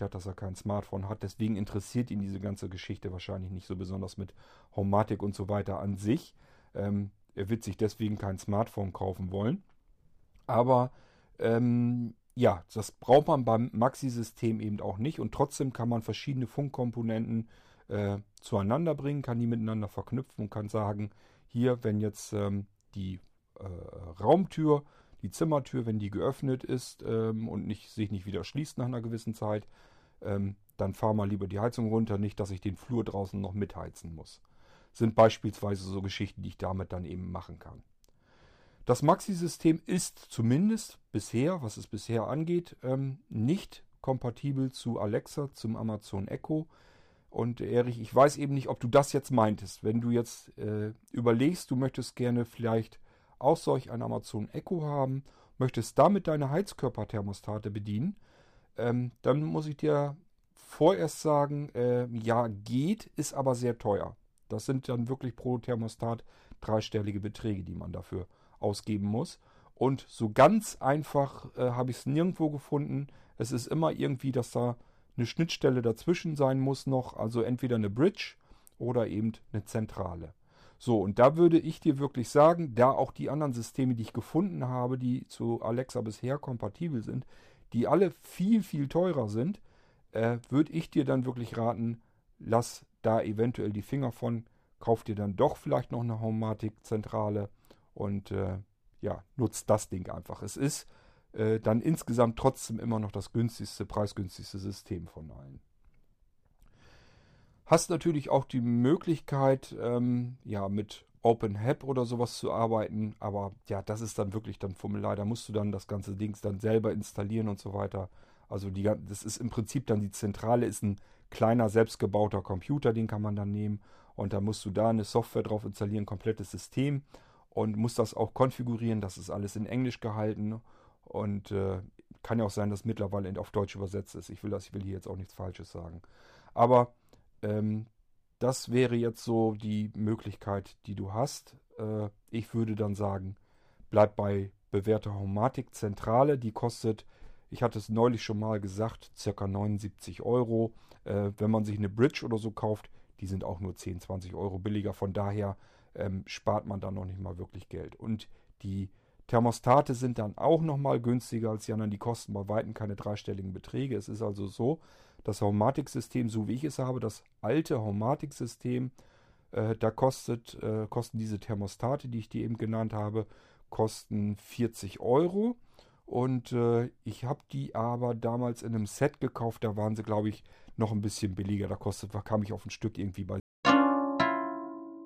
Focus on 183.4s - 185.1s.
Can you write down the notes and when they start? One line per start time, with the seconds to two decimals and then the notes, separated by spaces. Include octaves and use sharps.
183.65 C#4 D4 F4 C#5
184.20 E4 F4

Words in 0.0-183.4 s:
hat, dass er kein Smartphone hat. Deswegen interessiert ihn diese ganze Geschichte wahrscheinlich nicht so besonders mit Homatic und so weiter an sich. Ähm, er wird sich deswegen kein Smartphone kaufen wollen. Aber ähm, ja, das braucht man beim Maxi-System eben auch nicht. Und trotzdem kann man verschiedene Funkkomponenten äh, zueinander bringen, kann die miteinander verknüpfen und kann sagen, hier, wenn jetzt ähm, die äh, Raumtür, die Zimmertür, wenn die geöffnet ist ähm, und nicht, sich nicht wieder schließt nach einer gewissen Zeit, ähm, dann fahr mal lieber die Heizung runter, nicht, dass ich den Flur draußen noch mitheizen muss sind beispielsweise so Geschichten, die ich damit dann eben machen kann. Das Maxi-System ist zumindest bisher, was es bisher angeht, ähm, nicht kompatibel zu Alexa, zum Amazon Echo. Und Erich, ich weiß eben nicht, ob du das jetzt meintest. Wenn du jetzt äh, überlegst, du möchtest gerne vielleicht auch solch ein Amazon Echo haben, möchtest damit deine Heizkörperthermostate bedienen, ähm, dann muss ich dir vorerst sagen, äh, ja geht, ist aber sehr teuer. Das sind dann wirklich pro Thermostat dreistellige Beträge, die man dafür ausgeben muss. Und so ganz einfach äh, habe ich es nirgendwo gefunden. Es ist immer irgendwie, dass da eine Schnittstelle dazwischen sein muss noch. Also entweder eine Bridge oder eben eine Zentrale. So, und da würde ich dir wirklich sagen, da auch die anderen Systeme, die ich gefunden habe, die zu Alexa bisher kompatibel sind, die alle viel, viel teurer sind, äh, würde ich dir dann wirklich raten, lass da eventuell die Finger von, kauft ihr dann doch vielleicht noch eine Homematic-Zentrale und äh, ja, nutzt das Ding einfach. Es ist äh, dann insgesamt trotzdem immer noch das günstigste, preisgünstigste System von allen. Hast natürlich auch die Möglichkeit, ähm, ja, mit OpenHAB oder sowas zu arbeiten, aber ja, das ist dann wirklich dann Formular. Da musst du dann das ganze Ding dann selber installieren und so weiter. Also die, das ist im Prinzip dann die Zentrale, ist ein kleiner selbstgebauter Computer, den kann man dann nehmen und da musst du da eine Software drauf installieren, komplettes System und musst das auch konfigurieren. Das ist alles in Englisch gehalten und äh, kann ja auch sein, dass mittlerweile auf Deutsch übersetzt ist. Ich will das, ich will hier jetzt auch nichts Falsches sagen. Aber ähm, das wäre jetzt so die Möglichkeit, die du hast. Äh, ich würde dann sagen, bleib bei bewährter Homatik Zentrale. Die kostet ich hatte es neulich schon mal gesagt, circa 79 Euro. Äh, wenn man sich eine Bridge oder so kauft, die sind auch nur 10, 20 Euro billiger. Von daher ähm, spart man da noch nicht mal wirklich Geld. Und die Thermostate sind dann auch noch mal günstiger als die anderen. Die kosten bei Weitem keine dreistelligen Beträge. Es ist also so, das Haumatik-System, so wie ich es habe, das alte Haumatik-System, äh, da kostet, äh, kosten diese Thermostate, die ich dir eben genannt habe, kosten 40 Euro. Und äh, ich habe die aber damals in einem Set gekauft. Da waren sie, glaube ich, noch ein bisschen billiger. Da kostet, kam ich auf ein Stück irgendwie bei